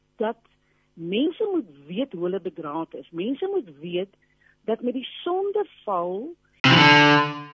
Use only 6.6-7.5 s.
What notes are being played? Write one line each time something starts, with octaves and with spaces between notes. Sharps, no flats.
C3
E3
D3